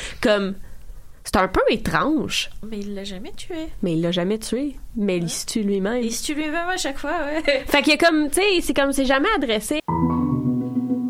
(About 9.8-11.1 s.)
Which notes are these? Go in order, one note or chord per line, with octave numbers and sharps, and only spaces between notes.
E2 B5
B3
C#6
D3
B2
B3
B3
B3
B3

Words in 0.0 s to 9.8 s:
comme c'est un peu étrange, Mais il l'a jamais tué. mais il l'a jamais tué, mais il se tue lui-même. Et si tu lui même à chaque fois, ouais. Fait qu'il y a comme, tu sais, c'est comme, c'est jamais adressé.